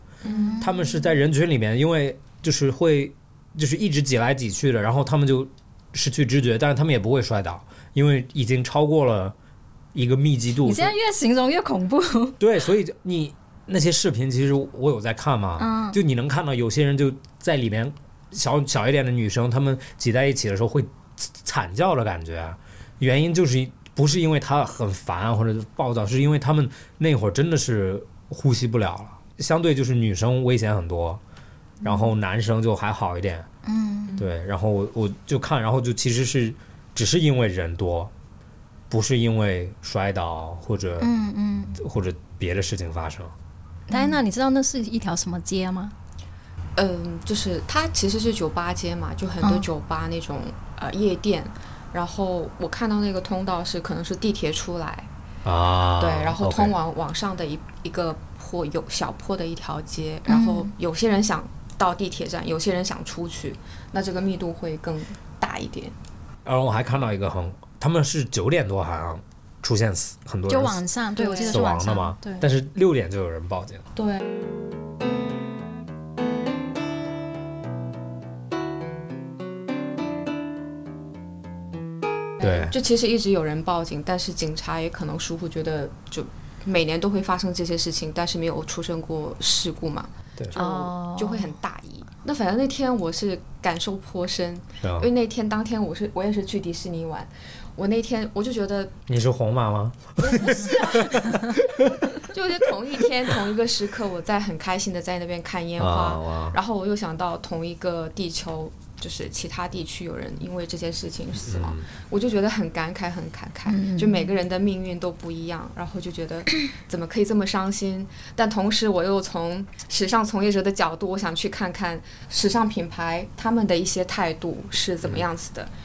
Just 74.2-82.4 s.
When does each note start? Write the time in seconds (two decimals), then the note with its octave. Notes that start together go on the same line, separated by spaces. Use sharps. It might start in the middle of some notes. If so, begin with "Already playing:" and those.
Already playing: F#3 G#3 A#3
74.42 D#2
74.72 D#2
75.00 C3 A3 B3
75.29 C3
75.59 E2
75.88 D#2
76.18 E3 A3 B3
76.46 D#2 C4 D4
76.75 D2 D4 E4
77.05 D2
77.34 D2
77.64 B1
77.93 B1
78.22 B1
78.51 D2 E4 F#4
78.81 E3
79.10 C3
79.40 F#3
79.68 D3 C4 D4
79.97 F2 D4 E4
80.27 D#2 D4 E4
80.57 D#2
80.86 D#2
81.14 F2
81.44 F2
81.73 E3
82.02 D#3 G#4 A#4